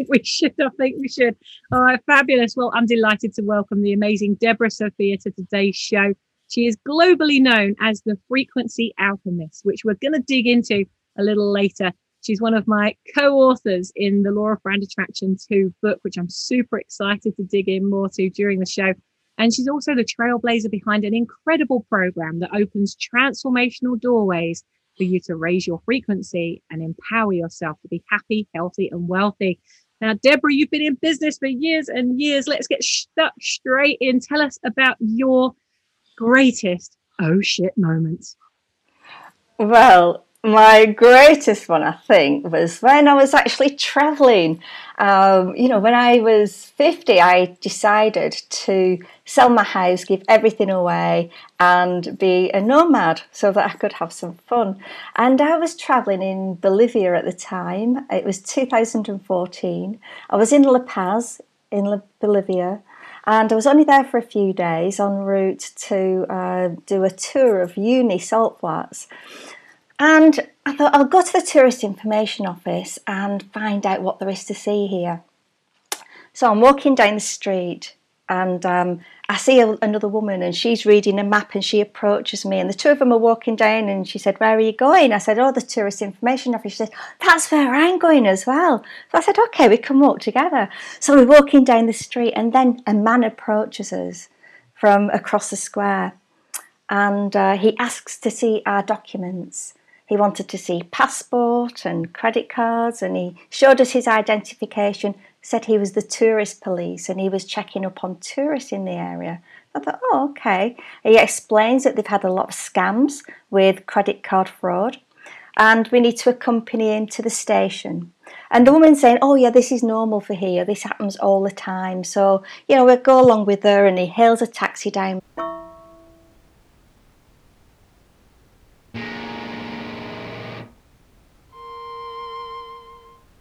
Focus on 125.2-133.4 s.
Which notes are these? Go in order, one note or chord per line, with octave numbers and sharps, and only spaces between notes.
E4 E5 C#6 E6
A#2 G#3
A#4 C6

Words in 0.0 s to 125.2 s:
we should. I think we should. All right, fabulous. Well, I'm delighted to welcome the amazing Debra Sofia to today's show. She is globally known as the Frequency Alchemist, which we're going to dig into a little later. She's one of my co authors in the Law of Brand Attraction 2 book, which I'm super excited to dig in more to during the show. And she's also the trailblazer behind an incredible program that opens transformational doorways for you to raise your frequency and empower yourself to be happy, healthy, and wealthy. Now, Debra, you've been in business for years and years. Let's get stuck straight in. Tell us about your greatest oh shit moments. Well, my greatest one, I think, was when I was actually traveling. Um, you know, when I was 50, I decided to sell my house, give everything away, and be a nomad so that I could have some fun. And I was traveling in Bolivia at the time. It was 2014. I was in La Paz in Bolivia. And I was only there for a few days en route to uh, do a tour of Uyuni salt flats. And I thought I'll go to the tourist information office and find out what there is to see here. So I'm walking down the street and um, I see a, another woman and she's reading a map and she approaches me and the two of them are walking down and she said, Where are you going? I said, Oh, the tourist information office. She said, That's where I'm going as well. So I said, Okay, we can walk together. So we're walking down the street and then a man approaches us from across the square and uh, he asks to see our documents. He wanted to see passport and credit cards, and he showed us his identification. Said he was the tourist police and he was checking up on tourists in the area. I thought, oh, okay. He explains that they've had a lot of scams with credit card fraud, and we need to accompany him to the station. And the woman's saying, Oh, yeah, this is normal for here. This happens all the time. So, you know, we go along with her and he hails a taxi down.